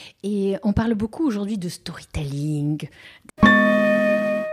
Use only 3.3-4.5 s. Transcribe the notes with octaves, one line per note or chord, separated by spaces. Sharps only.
G#3 B3 D#5 C#6 A6